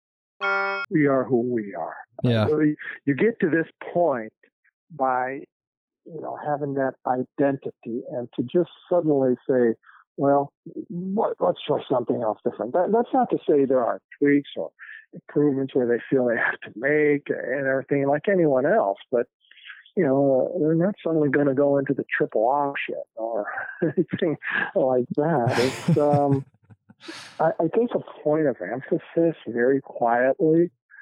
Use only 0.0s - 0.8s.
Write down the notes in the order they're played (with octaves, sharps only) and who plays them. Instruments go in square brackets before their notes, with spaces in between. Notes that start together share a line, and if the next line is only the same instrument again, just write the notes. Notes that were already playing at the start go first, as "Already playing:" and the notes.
[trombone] G3 [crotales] C#6 F6 C#7